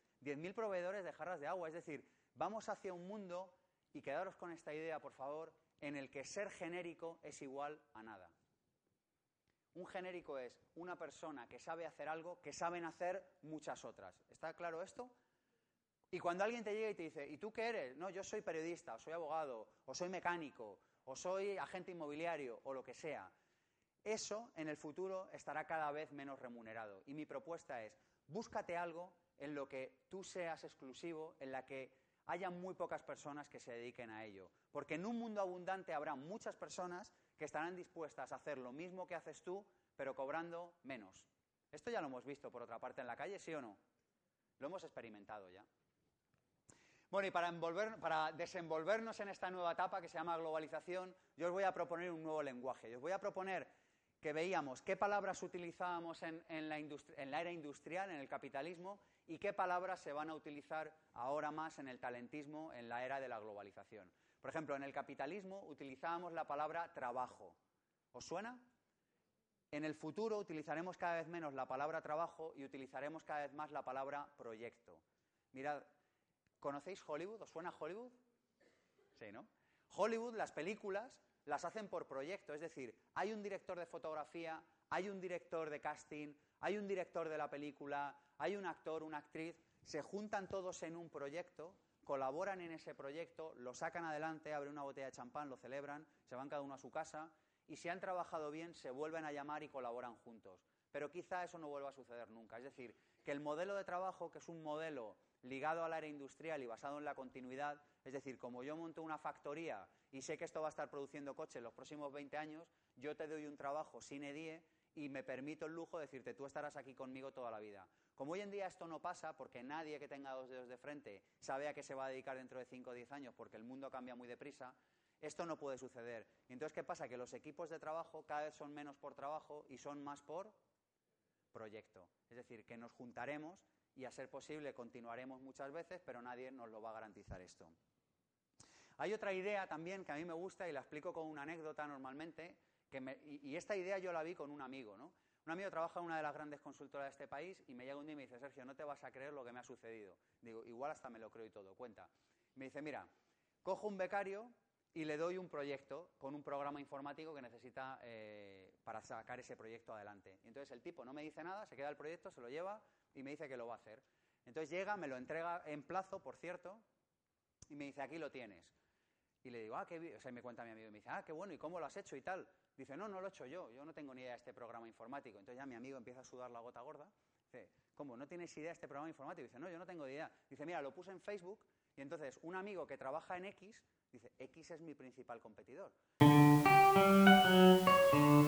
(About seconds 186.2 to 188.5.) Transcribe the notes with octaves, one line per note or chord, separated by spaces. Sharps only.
D3
G4
G3
F#5
F#3
C#5
D3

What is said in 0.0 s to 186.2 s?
10.000 proveedores de jarras de agua. Es decir, vamos hacia un mundo, y quedaros con esta idea, por favor, en el que ser genérico es igual a nada. Un genérico es una persona que sabe hacer algo que saben hacer muchas otras. ¿Está claro esto? Y cuando alguien te llega y te dice, ¿y tú qué eres? No, yo soy periodista, soy abogado, o soy mecánico, o soy agente inmobiliario, o lo que sea. Eso en el futuro estará cada vez menos remunerado. Y mi propuesta es, búscate algo en lo que tú seas exclusivo, en la que haya muy pocas personas que se dediquen a ello. Porque en un mundo abundante habrá muchas personas que estarán dispuestas a hacer lo mismo que haces tú, pero cobrando menos. Esto ya lo hemos visto, por otra parte, en la calle, ¿sí o no? Lo hemos experimentado ya. Bueno, y para, desenvolvernos en esta nueva etapa que se llama globalización, yo os voy a proponer un nuevo lenguaje. Yo os voy a proponer que veíamos qué palabras utilizábamos en, la era industrial, en el capitalismo, y qué palabras se van a utilizar ahora más en el talentismo, en la era de la globalización. Por ejemplo, en el capitalismo utilizábamos la palabra trabajo. ¿Os suena? En el futuro utilizaremos cada vez menos la palabra trabajo y utilizaremos cada vez más la palabra proyecto. Mirad, ¿Conocéis Hollywood? ¿Os suena Hollywood? Sí, ¿no? Hollywood, las películas, las hacen por proyecto, es decir, hay un director de fotografía, hay un director de casting, hay un director de la película, hay un actor, una actriz, se juntan todos en un proyecto, colaboran en ese proyecto, lo sacan adelante, abren una botella de champán, lo celebran, se van cada uno a su casa y si han trabajado bien se vuelven a llamar y colaboran juntos. Pero quizá eso no vuelva a suceder nunca. Es decir, que el modelo de trabajo, que es un modelo ligado al área industrial y basado en la continuidad, es decir, como yo monto una factoría y sé que esto va a estar produciendo coches los próximos 20 años, yo te doy un trabajo sin edie y me permito el lujo de decirte, tú estarás aquí conmigo toda la vida. Como hoy en día esto no pasa, porque nadie que tenga dos dedos de frente sabe a qué se va a dedicar dentro de 5 o 10 años, porque el mundo cambia muy deprisa, esto no puede suceder. entonces, ¿qué pasa? Que los equipos de trabajo cada vez son menos por trabajo y son más por proyecto. Es decir, que nos juntaremos y a ser posible continuaremos muchas veces, pero nadie nos lo va a garantizar esto. Hay otra idea también que a mí me gusta y la explico con una anécdota normalmente, y, esta idea yo la vi con un amigo, ¿no? Un amigo trabaja en una de las grandes consultoras de este país y me llega un día y me dice, Sergio, no te vas a creer lo que me ha sucedido. Digo, igual hasta me lo creo y todo, cuenta. Me dice, mira, cojo un becario y le doy un proyecto con un programa informático que necesita eh, para sacar ese proyecto adelante. Y entonces el tipo no me dice nada, se queda el proyecto, se lo lleva, y me dice que lo va a hacer. Entonces llega, me lo entrega en plazo, por cierto, y me dice, aquí lo tienes. Y le digo, ah, qué bien. O sea, me cuenta mi amigo y me dice, ah, qué bueno, ¿y cómo lo has hecho y tal? Dice, no, no lo he hecho yo, yo no tengo ni idea de este programa informático. Entonces ya mi amigo empieza a sudar la gota gorda. Dice, ¿cómo? ¿No tienes idea de este programa informático? Dice, no, yo no tengo idea. Dice, mira, lo puse en Facebook y entonces un amigo que trabaja en X, dice, X es mi principal competidor.